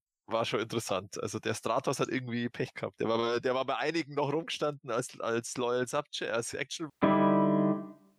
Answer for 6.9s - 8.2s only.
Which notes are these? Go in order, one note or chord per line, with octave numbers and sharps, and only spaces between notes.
D3 G3 D#4 E4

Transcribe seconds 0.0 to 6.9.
war schon interessant. Also der Stratos hat irgendwie Pech gehabt. Der war bei, der war bei einigen noch rumgestanden als, als Loyal Subject, als Action